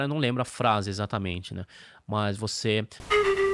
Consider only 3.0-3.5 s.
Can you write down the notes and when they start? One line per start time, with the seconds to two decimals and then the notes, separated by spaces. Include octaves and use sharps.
3.11 G#4
3.24 G4
3.36 G4